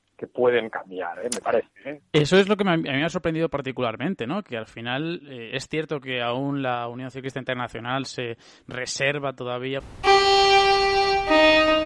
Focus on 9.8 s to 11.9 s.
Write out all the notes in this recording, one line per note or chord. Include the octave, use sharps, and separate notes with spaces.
G4
D#4